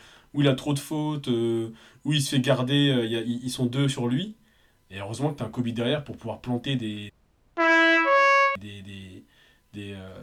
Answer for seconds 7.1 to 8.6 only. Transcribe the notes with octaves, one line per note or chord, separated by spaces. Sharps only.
E4
C#5